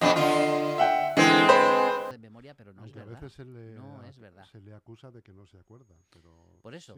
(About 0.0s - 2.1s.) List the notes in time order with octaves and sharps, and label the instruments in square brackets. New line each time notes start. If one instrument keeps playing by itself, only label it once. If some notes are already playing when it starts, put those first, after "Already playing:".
[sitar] F2 B2 D4 [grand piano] D#5
[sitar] D3 F4
[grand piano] E5 F#5 G5
[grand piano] D3 E3 [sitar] G#3 C4
[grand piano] B4 C5 B5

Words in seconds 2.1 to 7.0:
de memoria, pero no es verdad. A veces se le, no es verdad. se le acusa de que no se acuerda, pero por eso,